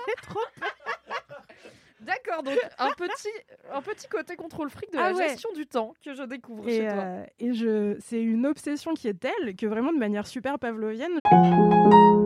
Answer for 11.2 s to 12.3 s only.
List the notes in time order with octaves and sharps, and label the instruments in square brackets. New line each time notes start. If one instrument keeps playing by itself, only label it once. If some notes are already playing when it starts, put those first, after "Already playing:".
[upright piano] G#5
[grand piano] F3 [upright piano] F#5
[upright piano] G#5
[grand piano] G#3
[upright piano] G#5
[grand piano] G#3
[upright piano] A#5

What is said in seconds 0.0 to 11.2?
trop D'accord, donc un petit, un petit côté contrôle fric de Ah la ouais. gestion du temps que je découvre Et, chez toi. euh, et je, c'est une obsession qui est telle que vraiment de manière super pavlovienne,